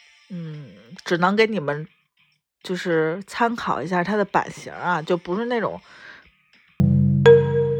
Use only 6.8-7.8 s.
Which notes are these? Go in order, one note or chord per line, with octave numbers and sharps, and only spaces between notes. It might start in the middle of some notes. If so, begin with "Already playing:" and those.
Already playing: F#2 C#3 E3 G3
A#4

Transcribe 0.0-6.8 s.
嗯，只能给你们就是参考一下它的版型啊，就不是那种